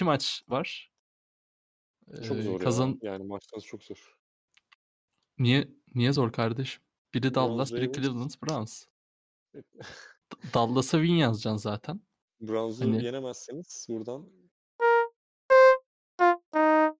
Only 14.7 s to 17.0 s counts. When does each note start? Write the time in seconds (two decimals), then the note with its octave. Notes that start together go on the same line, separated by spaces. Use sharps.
14.81 A#4
15.50 C5
16.20 F4
16.55 D#4